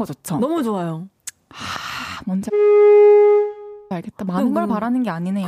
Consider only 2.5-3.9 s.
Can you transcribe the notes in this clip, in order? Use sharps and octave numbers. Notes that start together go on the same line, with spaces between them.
G#4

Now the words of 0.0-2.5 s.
거 좋죠. 너무 좋아요. 아, 뭔지